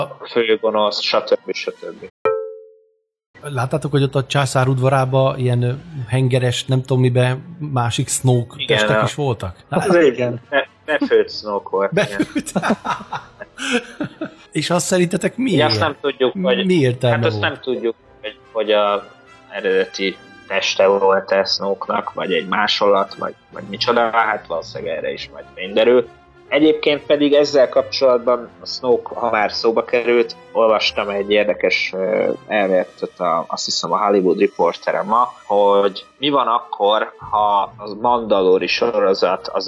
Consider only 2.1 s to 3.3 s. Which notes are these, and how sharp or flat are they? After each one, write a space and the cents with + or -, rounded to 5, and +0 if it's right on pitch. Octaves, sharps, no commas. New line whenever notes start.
A4 +0 C5 +5